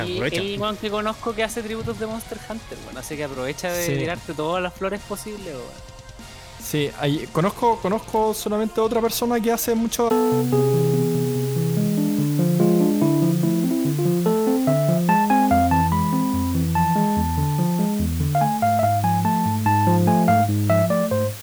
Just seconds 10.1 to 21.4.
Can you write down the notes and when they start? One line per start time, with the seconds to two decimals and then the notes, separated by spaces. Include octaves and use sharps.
10.11 B3 A4
10.32 C3
10.52 C3 G#4
10.74 E3
10.94 B3
11.15 C3
11.35 C3
11.56 E3
11.77 G#3
11.98 D4
12.18 D3
12.39 F3
12.60 G#3 F4
12.81 D4
13.01 D3 E4
13.22 F3
13.43 A3 E4
13.64 C4
13.71 E4
13.85 D3
13.99 F4
14.05 F3
14.26 A3 A4
14.47 C4
14.67 D3 E5
14.88 F3
15.09 G#3 A5
15.30 C4 G#5
15.51 F2 F5
15.71 E3 A5
15.92 G#3 B5
16.13 C4
16.34 F2
16.55 E3
16.75 F3 A5
16.96 G#3
17.17 E2
17.38 D3
17.59 F3
17.79 G#3
18.00 E2
18.21 D3
18.35 F5
18.41 A3 G#5
18.62 G#2 F5
18.79 E5
18.83 G#2 F5
19.04 F3 G#5
19.25 A3 A5
19.45 G#2
19.66 G#2 A5
19.87 F3
20.07 A3 G#5
20.28 G#2 F5
20.49 G#2
20.70 F3 E5
20.90 A3 D5
21.11 G#2 C5